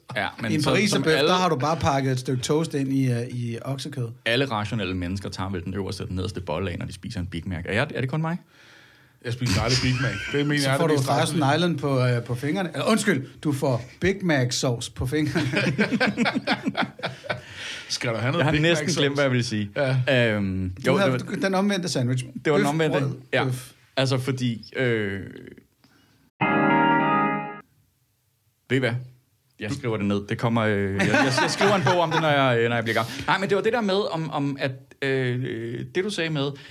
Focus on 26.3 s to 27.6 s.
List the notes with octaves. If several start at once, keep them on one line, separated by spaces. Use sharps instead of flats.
D#3 G3 G#3 A#3 C#4 G#4
A#3 A#4
G4
G#3 G#4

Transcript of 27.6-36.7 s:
ved I hvad? Jeg skriver det ned. Det kommer, øh, jeg, jeg, jeg skriver en bog om det, når jeg, øh, når jeg bliver gammel. Nej, men det var det der med, om, om at øh, det du sagde med,